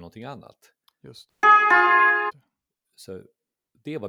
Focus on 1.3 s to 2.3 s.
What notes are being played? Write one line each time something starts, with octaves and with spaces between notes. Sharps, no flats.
G#4
F4